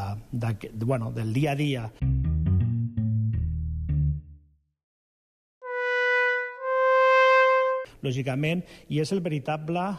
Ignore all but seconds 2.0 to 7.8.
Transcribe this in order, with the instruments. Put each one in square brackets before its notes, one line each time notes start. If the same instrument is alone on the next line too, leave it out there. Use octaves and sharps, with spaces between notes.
[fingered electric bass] C2
D#2
F#2
A#2
A2
D#1
D2
[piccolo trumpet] B4
C5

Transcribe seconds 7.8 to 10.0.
lògicament, i és el veritable